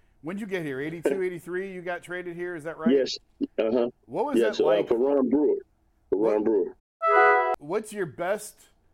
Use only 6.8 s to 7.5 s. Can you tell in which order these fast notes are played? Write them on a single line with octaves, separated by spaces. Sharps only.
E5 G#4 B4 F#4